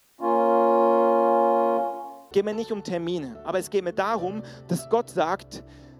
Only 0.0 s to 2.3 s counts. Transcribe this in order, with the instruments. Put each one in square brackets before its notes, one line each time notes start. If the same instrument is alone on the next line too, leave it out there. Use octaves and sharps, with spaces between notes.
[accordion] A#3 C#4 F4